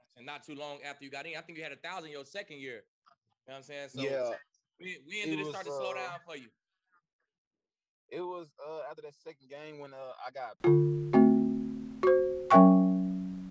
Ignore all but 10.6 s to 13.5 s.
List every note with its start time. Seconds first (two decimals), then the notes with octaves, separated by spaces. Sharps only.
10.64 D3 F4
11.13 A3 C4 F#4
12.03 F#4 C5
12.51 F#3 C#4 A#4 E5 G5 C#6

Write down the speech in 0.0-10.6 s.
and not too long after you got in, I think you had a thousand your second year. You know what I'm saying? So yeah. When, when did it, it start to slow uh, down for you? It was uh, after that second game when uh, I got